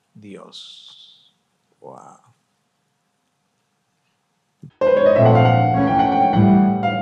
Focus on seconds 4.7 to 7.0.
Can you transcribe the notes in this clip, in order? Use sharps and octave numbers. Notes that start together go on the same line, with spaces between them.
C5
B4
C#5
D#5
A#2 F3 A3 C4 E5
F#5
F5
F#5
E3 A3 C#4
G5
F#5
G5
A2 E3 G3 F#5
F5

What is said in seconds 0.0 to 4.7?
Dios. Wow. El